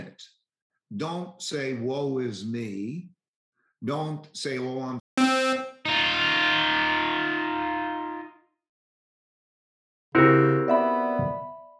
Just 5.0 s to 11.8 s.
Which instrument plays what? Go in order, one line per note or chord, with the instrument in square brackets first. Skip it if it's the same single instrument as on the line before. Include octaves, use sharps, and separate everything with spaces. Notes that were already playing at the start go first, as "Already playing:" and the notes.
[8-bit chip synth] C4
[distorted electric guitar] D#4 F4
[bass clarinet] C#3 [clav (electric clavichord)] C4 F#4 A#4 [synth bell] E4 G4
[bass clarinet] B3 [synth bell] D5 E5 B5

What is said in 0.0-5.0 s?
it. Don't say woe is me. Don't say oh i'm